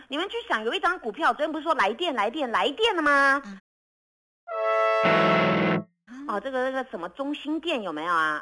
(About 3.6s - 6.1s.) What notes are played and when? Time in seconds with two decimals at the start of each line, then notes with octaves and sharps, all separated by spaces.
4.50 A4 C#5 E5
5.05 G#2 E3 F#3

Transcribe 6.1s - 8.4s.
哦，这个那个什么中心店有没有啊？